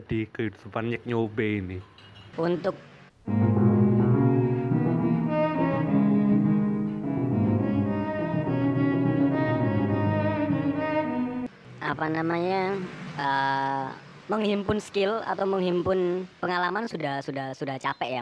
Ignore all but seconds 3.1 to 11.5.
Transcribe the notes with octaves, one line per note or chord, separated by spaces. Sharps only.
G#2 A#3
A#2
B2 G#3
A#2
A#2
B2
C#3 A#3
D#3 B3
E3
E3 A#3
D#4
E3 C#4
D#3
C#3 G#3
C#3
D#3
D#3 G#3
C#3 E3
B2
G#2 A#3
G2
G#2
G#2 C#4
G2
D#4
E3
D#3
B2 C#4
C#3
D#3 C#4
E3
D#3 C#4
C#3
B2 D#4
A#2
G#2 C#4
G2
G#2 D#4
D#3
D#3 C#4
D#4
B3